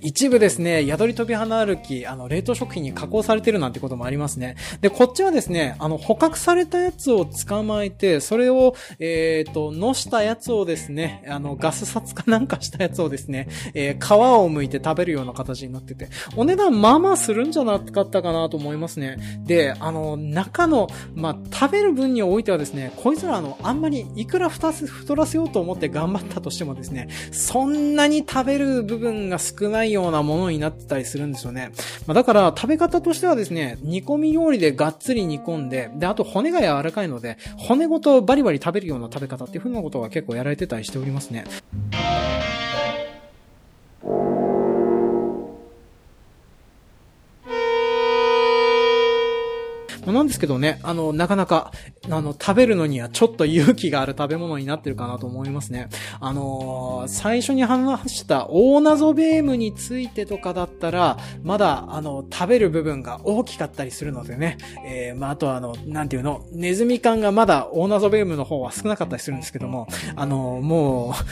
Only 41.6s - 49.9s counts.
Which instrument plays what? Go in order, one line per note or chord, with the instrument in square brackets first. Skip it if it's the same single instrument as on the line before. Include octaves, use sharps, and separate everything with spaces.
[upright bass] G#2 D3
[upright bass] A1 D2 [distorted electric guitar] G2 C4 [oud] D#3 F3
[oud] D#5
[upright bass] C2 [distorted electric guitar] A#3
[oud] D4 C#5 D5
[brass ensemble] G1 A#2
[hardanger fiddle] B3 A#4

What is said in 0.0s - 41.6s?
一部ですね、宿り飛び花歩き、あの、冷凍食品に加工されてるなんてこともありますね。で、こっちはですね、あの、捕獲されたやつをを捕まえて、それを、えっ、ー、と、のしたやつをですね、あの、ガス札かなんかしたやつをですね、えー、皮を剥いて食べるような形になってて、お値段まあまあするんじゃなかったかなと思いますね。で、あの、中の、まあ、食べる分においてはですね、こいつらあの、あんまりいくら太らせようと思って頑張ったとしてもですね、そんなに食べる部分が少ないようなものになってたりするんですよね。まあ、だから、食べ方としてはですね、煮込み料理でがっつり煮込んで、で、あと骨が柔らかいので、骨ごとバリバリ食べるような食べ方っていう風なことが結構やられてたりしておりますね。